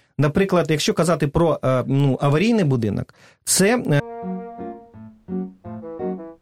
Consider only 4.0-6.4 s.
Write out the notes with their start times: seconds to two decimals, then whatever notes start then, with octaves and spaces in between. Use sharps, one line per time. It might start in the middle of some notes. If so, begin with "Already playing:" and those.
Already playing: A#3
4.22 F#3
4.58 A3 C#4 F4
4.94 A2
5.28 F#3 A#3 C#4 F#4
5.64 A2 F3
5.82 E3
5.99 D#3 F#3 A#3 C#4 F#4
6.17 E3